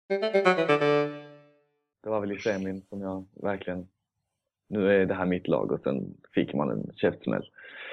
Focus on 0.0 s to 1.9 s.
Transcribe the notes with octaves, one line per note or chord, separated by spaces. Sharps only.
G3
A3
G3
F#3
E3
D3
D3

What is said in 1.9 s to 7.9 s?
Det var väl i semin som jag verkligen, nu är det här mitt lag och sen fick man en käftsmäll.